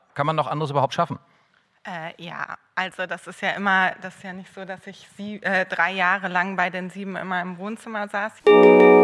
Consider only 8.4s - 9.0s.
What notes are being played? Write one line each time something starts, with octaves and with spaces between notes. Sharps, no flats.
F#3 B3 D#4 G#4
G#4
G#4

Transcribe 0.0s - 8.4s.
kann man noch anderes überhaupt schaffen? Äh, ja, also das ist ja immer, das ist ja nicht so, dass ich sie, äh, drei Jahre lang bei den sieben immer im Wohnzimmer saß